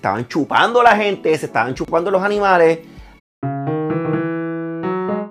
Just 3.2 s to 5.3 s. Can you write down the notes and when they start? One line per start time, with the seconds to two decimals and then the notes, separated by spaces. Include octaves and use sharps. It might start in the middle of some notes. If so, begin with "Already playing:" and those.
3.43 C#3
3.67 D#3
3.90 E3
4.05 D#3
4.13 E3
4.83 F#3
5.08 G#3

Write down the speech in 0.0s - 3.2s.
estaban chupando la gente, se estaban chupando los animales.